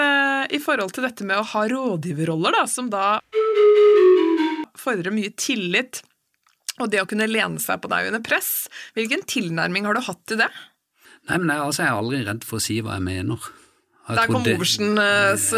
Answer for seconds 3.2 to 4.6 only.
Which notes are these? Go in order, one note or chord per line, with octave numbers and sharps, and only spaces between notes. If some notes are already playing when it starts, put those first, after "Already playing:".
A4
G#4
G#4
F#4
E4
D#4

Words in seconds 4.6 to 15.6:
fordrer mye tillit og det å kunne lene seg på deg under press, hvilken tilnærming har du hatt til det? Nei, men jeg, altså, jeg er aldri redd for å si hva jeg mener. Jeg Der kom Oversens